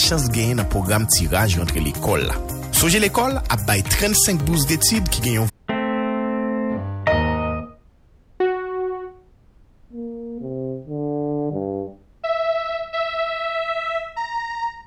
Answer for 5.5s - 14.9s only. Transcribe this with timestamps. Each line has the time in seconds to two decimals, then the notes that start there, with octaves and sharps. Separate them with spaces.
5.69 A3 C4
6.69 G2
7.07 D#2 G#2 D#5 A#5
8.40 F#4
9.93 A#3
10.41 C3
10.87 D3
11.52 G2
12.24 E5
12.93 E5
14.16 A#5